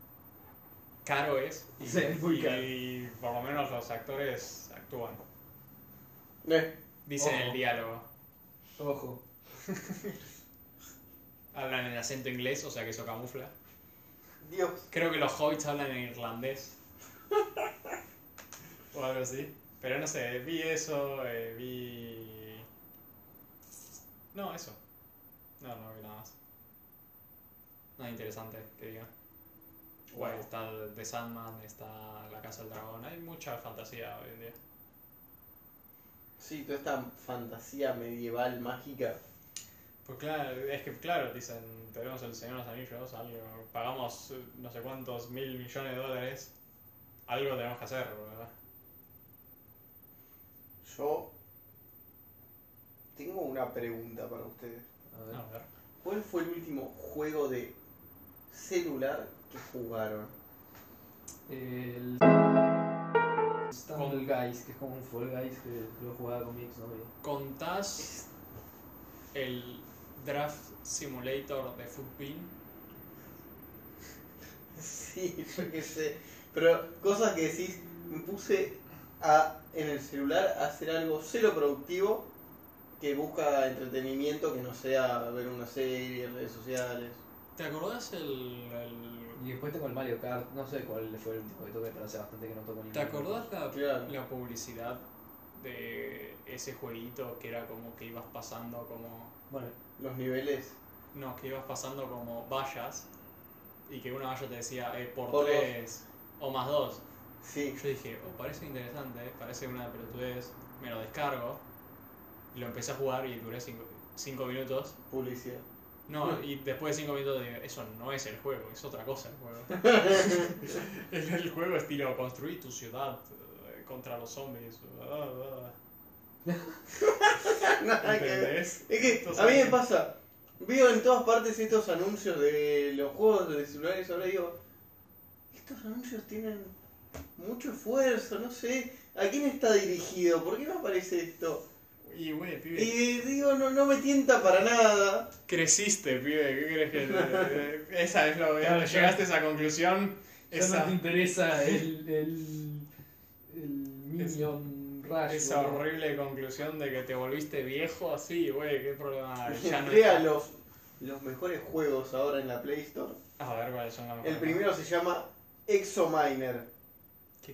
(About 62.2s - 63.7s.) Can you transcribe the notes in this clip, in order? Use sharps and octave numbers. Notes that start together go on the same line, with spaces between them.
E3 G#3 C4 E5
E5
A#4
A4